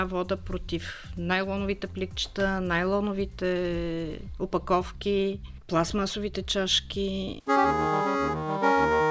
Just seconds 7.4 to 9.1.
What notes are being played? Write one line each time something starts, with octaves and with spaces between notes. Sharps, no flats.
C#4 G#4
G4
D#2 G#4
D#3
G3
C#4
D#2
D#3
G3
C#4 A#4
D#2
D#3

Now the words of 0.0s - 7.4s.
вода против найлоновите пликчета, найлоновите опаковки, пластмасовите чашки